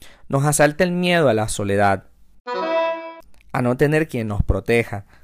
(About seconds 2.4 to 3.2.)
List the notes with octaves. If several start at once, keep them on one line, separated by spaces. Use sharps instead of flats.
B3
F#3
E4